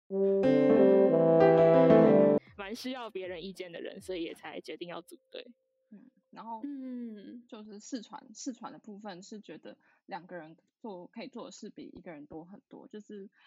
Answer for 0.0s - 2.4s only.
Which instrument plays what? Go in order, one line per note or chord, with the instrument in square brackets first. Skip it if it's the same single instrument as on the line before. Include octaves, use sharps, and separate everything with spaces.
[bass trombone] G3
[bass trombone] D3 [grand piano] C4
[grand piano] A3
[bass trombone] G3 [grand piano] C4
[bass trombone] E3
[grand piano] G4
E4
C4
A3
[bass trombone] D3 [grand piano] G3